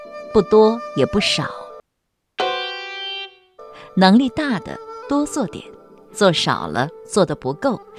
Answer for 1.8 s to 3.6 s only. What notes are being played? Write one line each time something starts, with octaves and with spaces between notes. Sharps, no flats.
F#4 G4 B4 C5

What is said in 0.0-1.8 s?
不多也不少，